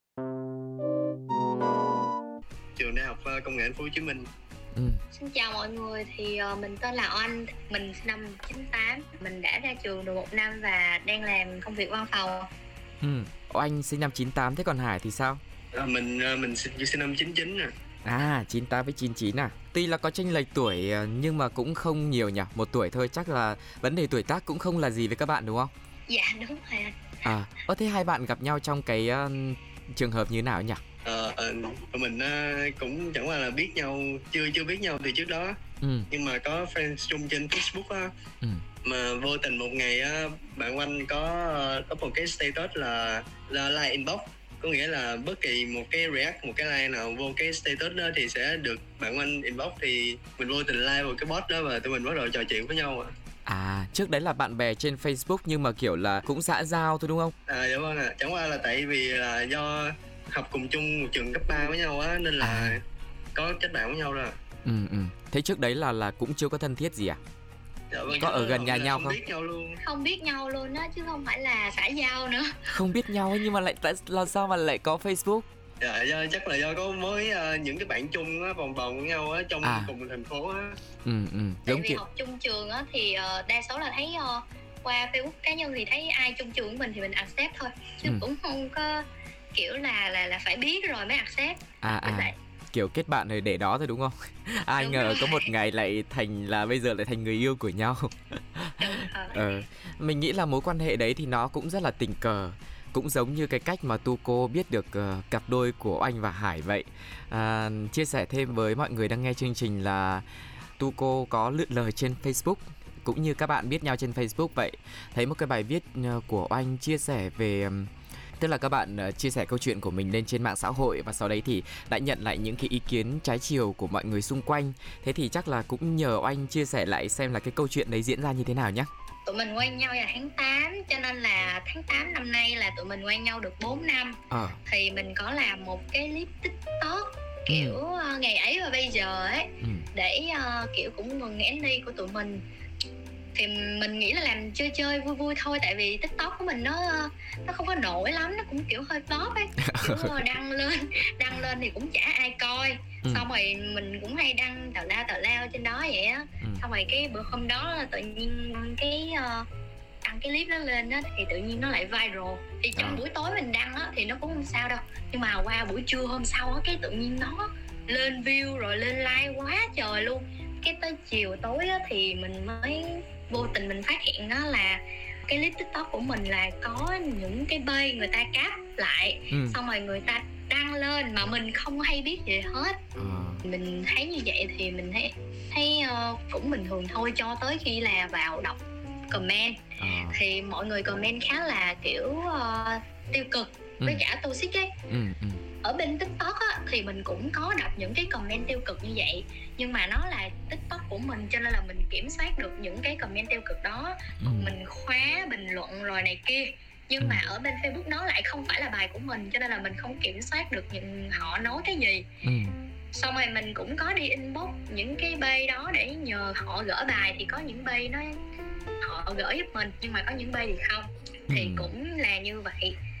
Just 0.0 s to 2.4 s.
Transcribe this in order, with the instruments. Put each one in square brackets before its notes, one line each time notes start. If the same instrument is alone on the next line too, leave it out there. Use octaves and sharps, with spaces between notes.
[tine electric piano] C3
[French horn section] D#4 C5 D5
[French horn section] B2 G#3 [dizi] A#5
[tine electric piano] A#3 D4 [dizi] B5